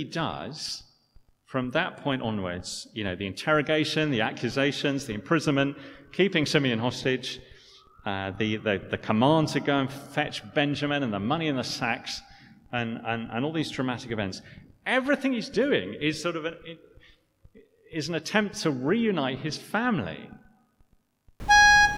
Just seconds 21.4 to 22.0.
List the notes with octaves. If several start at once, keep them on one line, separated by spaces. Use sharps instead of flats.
G#5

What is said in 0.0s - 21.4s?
does from that point onwards, you know, the interrogation, the accusations, the imprisonment, keeping Simeon hostage, uh, the, the, the, command to go and fetch Benjamin and the money in the sacks, and, and, and all these dramatic events. Everything he's doing is sort of an, is an attempt to reunite his family.